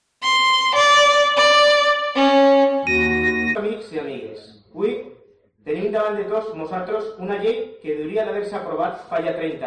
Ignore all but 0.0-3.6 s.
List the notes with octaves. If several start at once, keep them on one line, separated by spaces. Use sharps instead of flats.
C6
D5
D5
C#4
D#2 F#4 A#6 D#7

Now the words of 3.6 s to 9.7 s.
amics i amigues, avui tenim davant de tots nosaltres una llei que hauria d'haver-se aprovat fa ja 30